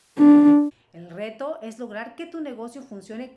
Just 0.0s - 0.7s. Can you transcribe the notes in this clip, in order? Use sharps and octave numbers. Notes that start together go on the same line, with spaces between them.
D4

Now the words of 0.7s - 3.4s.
El reto es lograr que tu negocio funcione